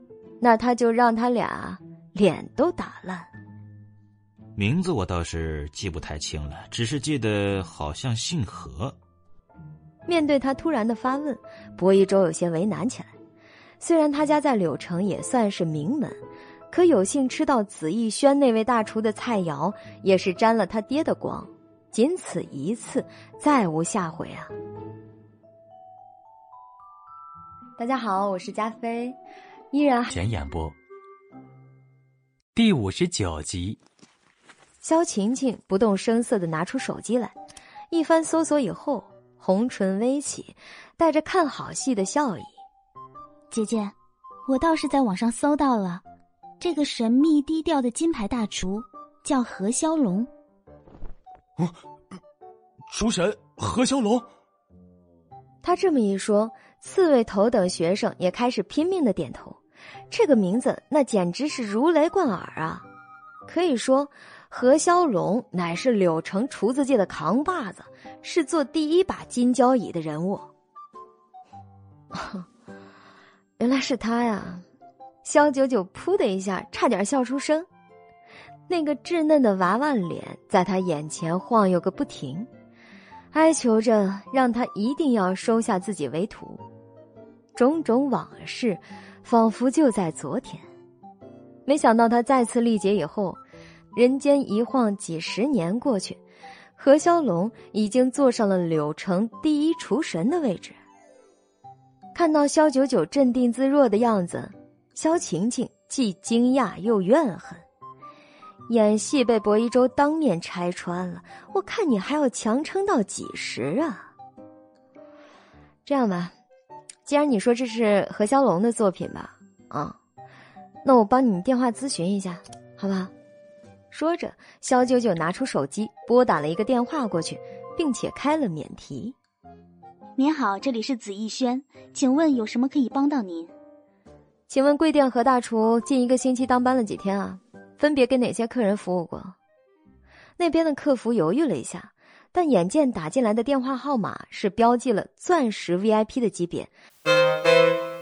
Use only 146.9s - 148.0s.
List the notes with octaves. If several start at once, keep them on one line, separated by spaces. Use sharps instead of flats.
D#3 C5
E3 C5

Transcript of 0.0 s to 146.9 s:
那他就让他俩脸都打烂。名字我倒是记不太清了，只是记得好像姓何。面对他突然的发问，薄一舟有些为难起来。虽然他家在柳城也算是名门，可有幸吃到紫逸轩那位大厨的菜肴，也是沾了他爹的光。仅此一次，再无下回啊！大家好，我是加菲，依然全演播第五十九集。萧晴晴不动声色的拿出手机来，一番搜索以后，红唇微起，带着看好戏的笑意。姐姐，我倒是在网上搜到了，这个神秘低调的金牌大厨叫何骁龙。哦，厨神何骁龙。他这么一说，刺猬头等学生也开始拼命的点头。这个名字那简直是如雷贯耳啊！可以说，何骁龙乃是柳城厨子界的扛把子，是坐第一把金交椅的人物。原来是他呀！萧九九噗的一下，差点笑出声。那个稚嫩的娃娃脸在他眼前晃悠个不停，哀求着让他一定要收下自己为徒。种种往事，仿佛就在昨天。没想到他再次历劫以后，人间一晃几十年过去，何骁龙已经坐上了柳城第一厨神的位置。看到萧九九镇定自若的样子，萧晴晴既惊讶又怨恨。演戏被薄一舟当面拆穿了，我看你还要强撑到几时啊？这样吧，既然你说这是何骁龙的作品吧，啊，那我帮你电话咨询一下，好不好？说着，肖九九拿出手机拨打了一个电话过去，并且开了免提。您好，这里是紫逸轩，请问有什么可以帮到您？请问贵店何大厨近一个星期当班了几天啊？分别给哪些客人服务过？那边的客服犹豫了一下，但眼见打进来的电话号码是标记了钻石 VIP 的级别，